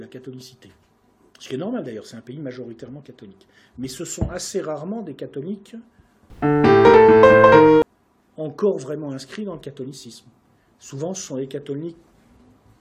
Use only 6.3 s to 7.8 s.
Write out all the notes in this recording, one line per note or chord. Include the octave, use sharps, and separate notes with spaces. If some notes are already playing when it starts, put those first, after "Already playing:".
D3
A2 G4
A2 A#4
A4
A2
C5
A2
C5
D#3 A#4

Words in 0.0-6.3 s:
la catholicité. Ce qui est normal d'ailleurs, c'est un pays majoritairement catholique. Mais ce sont assez rarement des catholiques